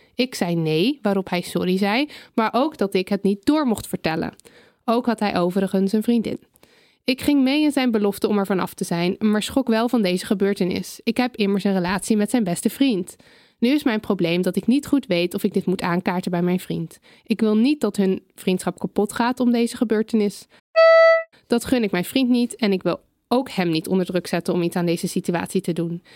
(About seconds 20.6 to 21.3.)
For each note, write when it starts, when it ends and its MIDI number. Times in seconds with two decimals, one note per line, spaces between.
20.77 21.16 76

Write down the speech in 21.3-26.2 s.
Dat gun ik mijn vriend niet en ik wil ook hem niet onder druk zetten om iets aan deze situatie te doen.